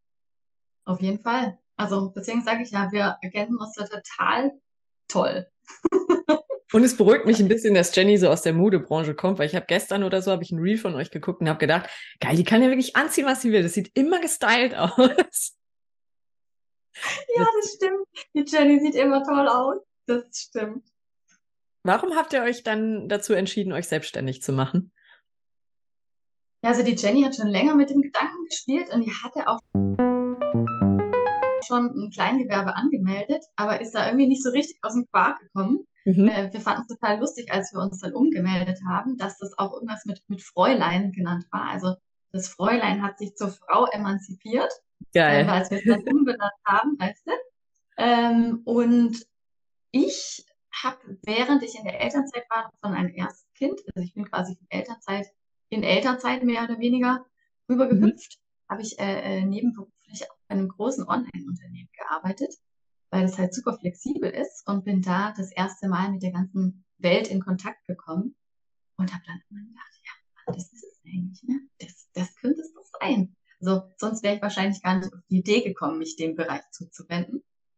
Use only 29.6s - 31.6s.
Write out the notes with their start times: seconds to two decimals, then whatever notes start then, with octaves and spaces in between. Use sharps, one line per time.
29.75 G2
29.99 B3
30.41 D5
30.54 A#2
30.67 E6
30.82 G2
30.99 G#4
31.13 B4
31.26 G#5
31.43 C5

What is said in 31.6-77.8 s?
schon ein Kleingewerbe angemeldet, aber ist da irgendwie nicht so richtig aus dem Quark gekommen. Mhm. Äh, wir fanden es total lustig, als wir uns dann umgemeldet haben, dass das auch irgendwas mit, mit Fräulein genannt war. Also das Fräulein hat sich zur Frau emanzipiert, Geil. Äh, als wir es dann umbenannt haben, weißt du. Ähm, und ich habe, während ich in der Elternzeit war, von einem ersten Kind, also ich bin quasi von Elternzeit in Elternzeit mehr oder weniger rübergehüpft, mhm. habe ich äh, äh, nebenberuflich auch bei einem großen Online-Unternehmen gearbeitet, weil das halt super flexibel ist und bin da das erste Mal mit der ganzen Welt in Kontakt gekommen und habe dann immer gedacht, ja, das ist es eigentlich, ne? Das, das könnte es doch sein. Also sonst wäre ich wahrscheinlich gar nicht auf die Idee gekommen, mich dem Bereich zuzuwenden.